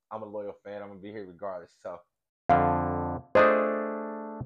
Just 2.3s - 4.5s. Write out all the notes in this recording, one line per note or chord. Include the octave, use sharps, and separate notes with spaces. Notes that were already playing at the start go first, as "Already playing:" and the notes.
F2 D3 F5
A3 D4 G#4 C5 D#5 D#6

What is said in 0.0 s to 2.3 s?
I'm a loyal fan. I'm gonna be here regardless. So